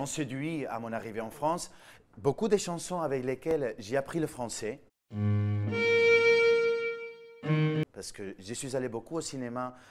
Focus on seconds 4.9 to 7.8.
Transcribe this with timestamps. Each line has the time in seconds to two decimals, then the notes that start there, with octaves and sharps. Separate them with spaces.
5.13 G#2
5.71 A#4
7.44 D#3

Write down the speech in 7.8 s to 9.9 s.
Parce que je suis allé beaucoup au cinéma